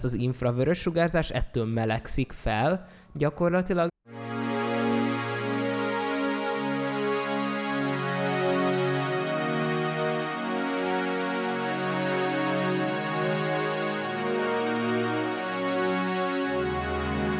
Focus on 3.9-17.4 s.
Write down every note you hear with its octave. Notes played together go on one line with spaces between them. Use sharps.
A#2 A#3 C#4 G#4
G#3 C#4 A#4
C#3 G#3 C#4 G#4 C#5
C#3 F#3 C#4 F#4 D#5
D#3 A#3 F#4 D#5
F#3 A#3 C#4 F#4 A#4
C#3 F#3 D#4 F#4 C#5
D#3 G#3 F#4 C#5
A#2 A#3 D#4 F#4 A#4
F#3 C#4 F#4 C#5
D#2 C#3 G#3 F#4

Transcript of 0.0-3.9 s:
az infravörös sugárzás, ettől melegszik fel gyakorlatilag